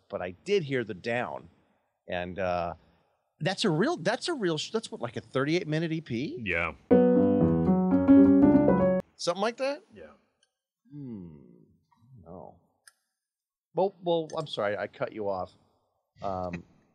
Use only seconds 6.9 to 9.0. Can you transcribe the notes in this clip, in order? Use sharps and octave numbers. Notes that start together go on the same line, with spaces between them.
F#3 B3
G2
E2
F#3
F#2 C#4
C#4
G3
C#4
C#2 D4
D4
F#3 B4
C#5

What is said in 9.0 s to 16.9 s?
something like that. yeah. Hmm. No. Well, well, I'm sorry, I cut you off. Um,